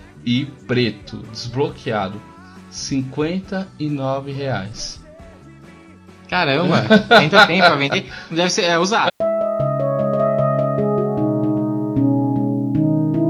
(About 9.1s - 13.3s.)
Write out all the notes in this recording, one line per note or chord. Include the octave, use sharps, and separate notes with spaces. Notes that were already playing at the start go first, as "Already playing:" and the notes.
G#3 E5
D#5
C#3 D#5
C#5
G#3 D#5
D#5
E5
C#3 D#5
D#5
G#3 G#4
F#4
B2 D#4
D#4
G#3
B2 C#4
G#3
D#3 D#4
E4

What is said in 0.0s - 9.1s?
e preto, desbloqueado, 59 reais. Caramba, ainda tem pra vender? Deve ser, é usado.